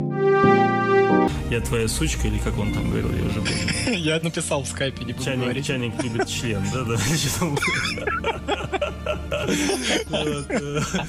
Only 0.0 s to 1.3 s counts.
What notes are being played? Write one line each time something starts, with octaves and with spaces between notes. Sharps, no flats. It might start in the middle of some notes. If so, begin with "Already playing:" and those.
Already playing: D3 F3 G#3 C4
G4
A#2 F3 G#3 C4
G4
F#3 B3 D#4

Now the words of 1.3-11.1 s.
«Я твоя сучка» или как он там говорил, я уже помню. я написал в скайпе, не буду Чайник, говорить. чайник любит член, да, да. Э,